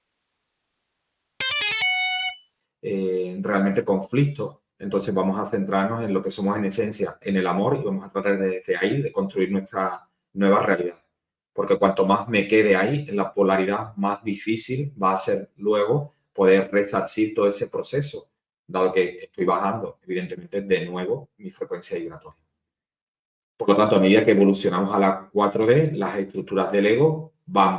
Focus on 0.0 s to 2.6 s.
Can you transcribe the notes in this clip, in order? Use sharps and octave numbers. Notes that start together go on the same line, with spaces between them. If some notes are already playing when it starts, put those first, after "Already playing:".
C5
D5
G#4
A4
F#5